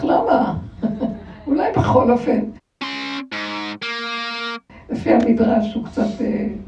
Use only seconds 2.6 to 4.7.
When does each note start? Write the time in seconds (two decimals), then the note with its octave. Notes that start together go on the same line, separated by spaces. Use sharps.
2.82 C#4 C6
3.32 G#2
3.82 A#3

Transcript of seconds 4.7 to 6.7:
לפי המדרש הוא קצת אה,